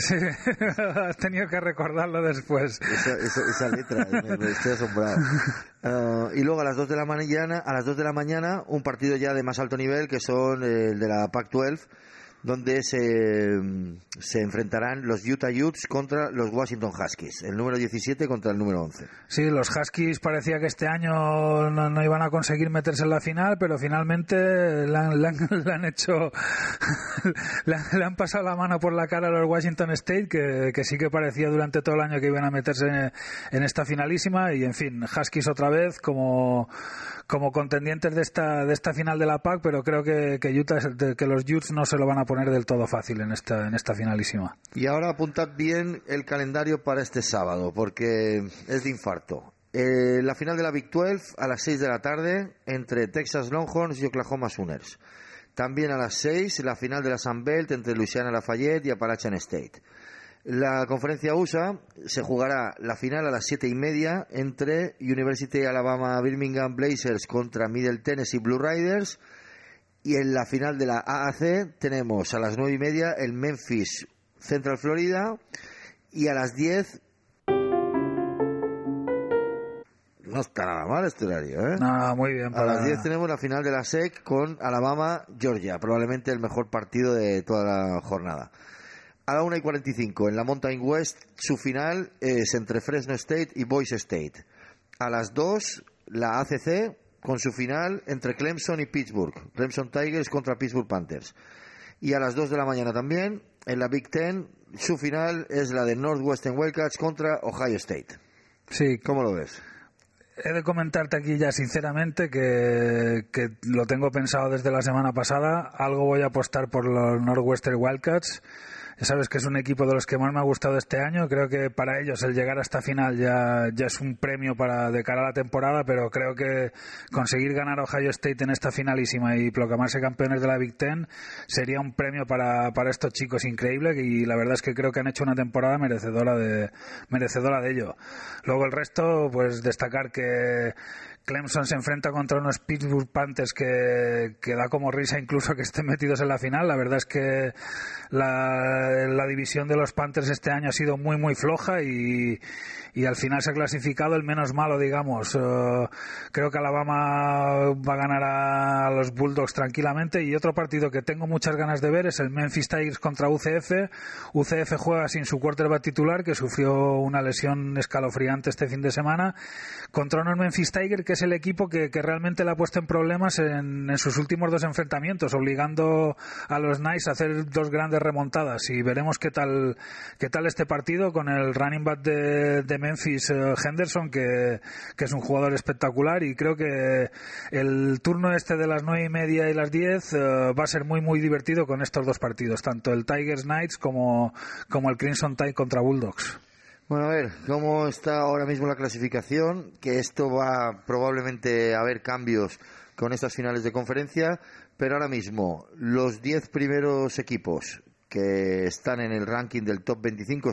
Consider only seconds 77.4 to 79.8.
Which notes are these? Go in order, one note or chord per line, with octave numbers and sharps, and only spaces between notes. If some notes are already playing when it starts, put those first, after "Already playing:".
G#1 G4
F4
C#3 E4
F4
C#3 A4
A4
C#3
B4
A#4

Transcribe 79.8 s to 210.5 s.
no está nada mal este horario, ¿eh? Nada, muy bien. A las 10 tenemos la final de la SEC con Alabama, Georgia, probablemente el mejor partido de toda la jornada. A la 1 y 45 en la Mountain West, su final es entre Fresno State y Boise State. A las 2 la ACC con su final entre Clemson y Pittsburgh. Clemson Tigers contra Pittsburgh Panthers. Y a las 2 de la mañana también en la Big Ten, su final es la de Northwestern Wildcats contra Ohio State. Sí, ¿Cómo lo ves? He de comentarte aquí ya sinceramente que, que, lo tengo pensado desde la semana pasada. Algo voy a apostar por los Northwestern Wildcats. Ya sabes que es un equipo de los que más me ha gustado este año. Creo que para ellos el llegar a esta final ya, ya es un premio para de cara a la temporada, pero creo que conseguir ganar Ohio State en esta finalísima y proclamarse campeones de la Big Ten sería un premio para, para estos chicos increíble y la verdad es que creo que han hecho una temporada merecedora de, merecedora de ello. Luego el resto, pues destacar que え、Clemson se enfrenta contra unos Pittsburgh Panthers que, da como risa incluso que estén metidos en la final. La verdad es que la, división de los Panthers este año ha sido muy, muy floja y, al final se ha clasificado el menos malo, digamos. Uh, creo que Alabama va a ganar a los Bulldogs tranquilamente y otro partido que tengo muchas ganas de ver es el Memphis Tigers contra UCF. UCF juega sin su quarterback titular que sufrió una lesión escalofriante este fin de semana contra unos Memphis Tigers que es el equipo que, que realmente le ha puesto en problemas en, en, sus últimos dos enfrentamientos, obligando a los Knights a hacer dos grandes remontadas. Y veremos qué tal, qué tal este partido con el running back de, Memphis uh, Henderson, que, es un jugador espectacular. Y creo que el turno este de las nueve y media y las diez uh, va a ser muy, muy divertido con estos dos partidos, tanto el Tigers Knights como, como el Crimson Tide contra Bulldogs. Bueno, a ver, ¿cómo está ahora mismo la clasificación? Que esto va probablemente a haber cambios con estas finales de conferencia, pero ahora mismo los 10 primeros equipos que están en el ranking del top 25